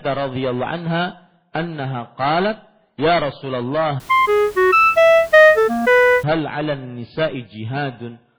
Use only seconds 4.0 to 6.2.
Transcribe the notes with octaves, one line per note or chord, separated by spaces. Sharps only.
C6
G#4
F#4
E6
E5
D#5
A4
A#3
B4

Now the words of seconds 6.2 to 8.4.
hal 'ala an-nisa'i jihadun